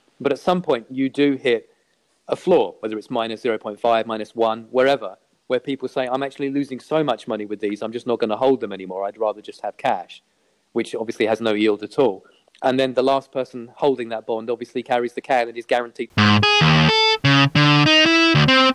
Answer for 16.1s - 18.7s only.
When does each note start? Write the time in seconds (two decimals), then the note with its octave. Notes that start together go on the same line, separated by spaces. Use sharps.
16.18 G#2
16.43 G#4
16.61 D#2
16.89 A4
17.25 C#3
17.56 D3
17.86 D#4
18.06 E4
18.35 D2
18.48 C4